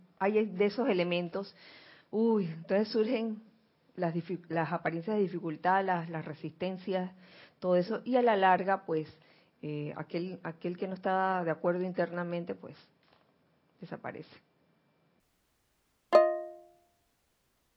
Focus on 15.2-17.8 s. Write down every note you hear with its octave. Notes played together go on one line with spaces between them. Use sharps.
F4 D#5